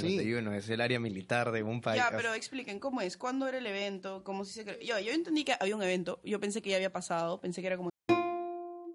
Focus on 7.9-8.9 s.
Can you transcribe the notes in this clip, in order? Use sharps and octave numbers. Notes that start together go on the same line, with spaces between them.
F4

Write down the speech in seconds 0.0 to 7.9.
51, es el área militar de un país. Ya, pero expliquen cómo es, cuándo era el evento, cómo si se cre- yo yo entendí que había un evento, yo pensé que ya había pasado, pensé que era como